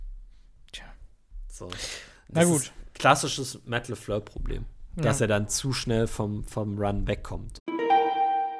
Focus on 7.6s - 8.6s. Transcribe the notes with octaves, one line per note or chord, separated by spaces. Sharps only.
E4
A#4
G5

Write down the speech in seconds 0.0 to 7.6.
Tja. So. Na gut. klassisches Matt LeFleur-Problem. Ja. Dass er dann zu schnell vom, vom Run wegkommt.